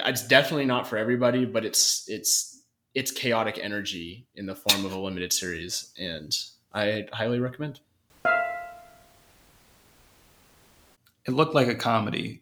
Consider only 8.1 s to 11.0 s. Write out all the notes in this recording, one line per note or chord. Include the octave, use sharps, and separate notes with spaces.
E5 F5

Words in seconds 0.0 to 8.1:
It's definitely not for everybody, but it's it's it's chaotic energy in the form of a limited series, and I highly recommend.